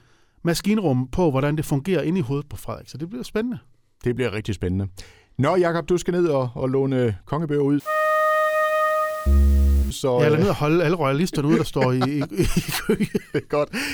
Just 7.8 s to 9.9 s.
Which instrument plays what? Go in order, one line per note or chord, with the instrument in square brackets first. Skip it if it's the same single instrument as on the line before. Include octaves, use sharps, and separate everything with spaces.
[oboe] D#5
[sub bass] C#2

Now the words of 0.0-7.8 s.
maskinrummet på, hvordan det fungerer inde i hovedet på Frederik. Så det bliver spændende. Det bliver rigtig spændende. Nå, Jakob, du skal ned og, og låne kongebøger ud.